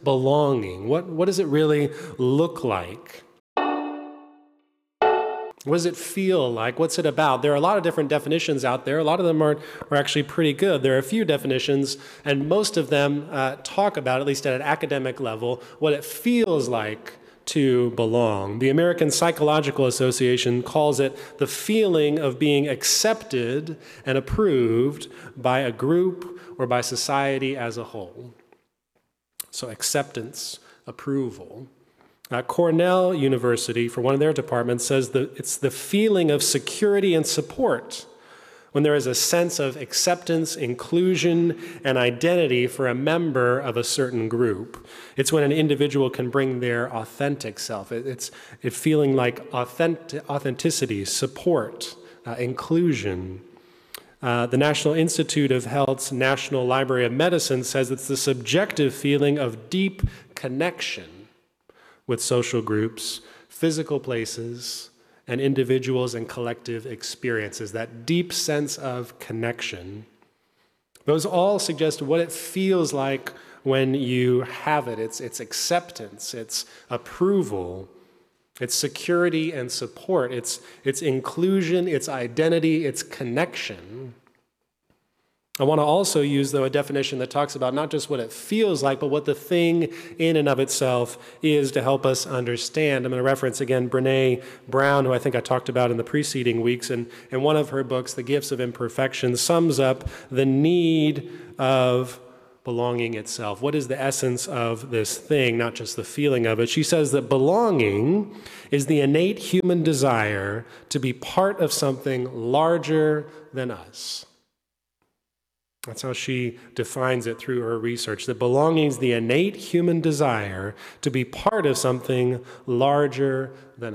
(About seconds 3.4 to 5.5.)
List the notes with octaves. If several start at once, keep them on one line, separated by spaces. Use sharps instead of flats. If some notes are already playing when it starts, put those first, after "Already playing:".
D4 F#4
F#4 A4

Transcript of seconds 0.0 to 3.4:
belonging? What, what does it really look like?